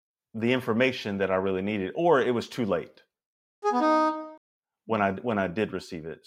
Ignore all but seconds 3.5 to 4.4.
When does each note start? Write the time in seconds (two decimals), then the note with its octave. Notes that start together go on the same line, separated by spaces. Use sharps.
3.64 G#4
3.72 B3
3.81 D#4